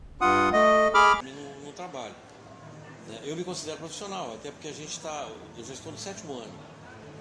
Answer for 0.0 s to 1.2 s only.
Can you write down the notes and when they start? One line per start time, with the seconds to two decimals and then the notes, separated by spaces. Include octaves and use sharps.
0.21 G2 F4 F#5 D#6
0.53 A3 D#5
0.94 G#4 B5 D6 F6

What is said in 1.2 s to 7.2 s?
mim no, no trabalho. Né? Eu me considero profissional, até porque a gente está. Eu já estou no sétimo ano.